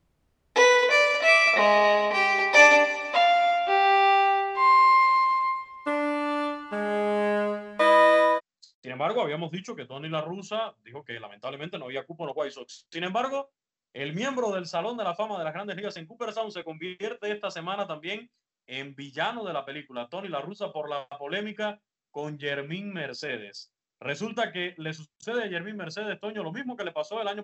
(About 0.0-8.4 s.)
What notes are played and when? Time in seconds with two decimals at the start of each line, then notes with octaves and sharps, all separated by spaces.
0.56 B4
0.91 D5
1.23 E5 D6
1.56 G#3
2.13 G4
2.53 D4 D5
3.14 F5
3.68 G4
4.57 C6
5.87 D4
6.71 G#3
7.80 E4 B4 D#5